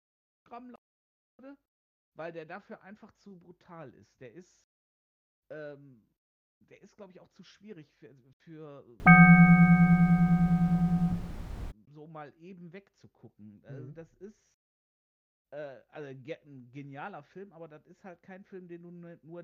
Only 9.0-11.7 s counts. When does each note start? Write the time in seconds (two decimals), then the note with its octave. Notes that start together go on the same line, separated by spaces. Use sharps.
9.06 E3 F3 F#5 D#6 G6 C#7